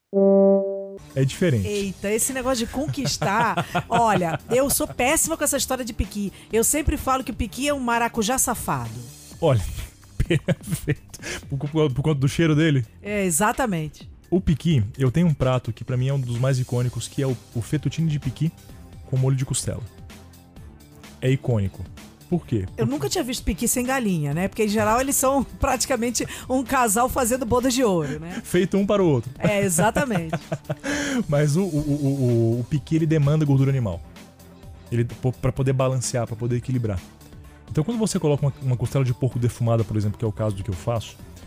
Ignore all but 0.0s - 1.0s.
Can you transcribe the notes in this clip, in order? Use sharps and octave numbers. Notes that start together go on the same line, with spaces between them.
G3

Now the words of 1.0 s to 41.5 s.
É diferente. Eita, esse negócio de conquistar. olha, eu sou péssima com essa história de piqui. Eu sempre falo que o piqui é um maracujá safado. Olha, perfeito. Por, por- por conta do cheiro dele. É, exatamente. O piqui, eu tenho um prato que pra mim é um dos mais icônicos, que é o, o fettuccine de piqui com molho de costela. É icônico. Por quê? Eu nunca tinha visto piqui sem galinha, né? Porque em geral eles são praticamente um casal fazendo bodas de ouro, né? Feito um para o outro. É, exatamente. Mas o, o, o, o, o piqui ele demanda gordura animal. Ele para poder balancear, para poder equilibrar. Então quando você coloca uma, uma costela de porco defumada, por exemplo, que é o caso do que eu faço,